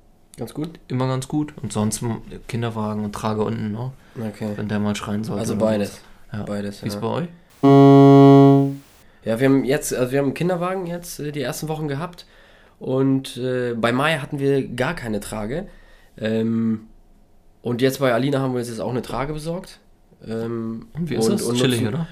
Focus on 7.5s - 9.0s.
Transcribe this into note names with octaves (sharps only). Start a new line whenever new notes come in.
C#3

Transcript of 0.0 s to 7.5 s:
ganz gut. immer ganz gut. Und sonst Kinderwagen und Trage unten, ne? Okay. wenn der mal schreien sollte. Also beides. Ja. Beides. Wie ist ja. bei euch?